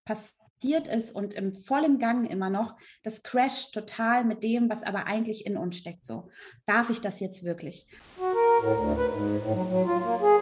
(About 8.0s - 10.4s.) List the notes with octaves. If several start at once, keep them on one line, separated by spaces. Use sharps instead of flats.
F#4
A#4
A2
D2
B4
G#2
A2
F#3
F#3
F4
A#3
G#4